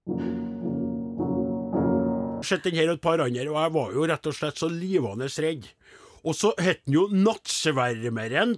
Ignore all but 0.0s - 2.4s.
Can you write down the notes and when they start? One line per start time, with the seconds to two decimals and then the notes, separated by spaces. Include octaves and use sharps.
0.07 F2 C#3 F#3 A#3
0.61 F2 C#3 F#3 A#3
1.17 F2 C#3 F#3 A#3
1.73 F2 C#3 F#3 A#3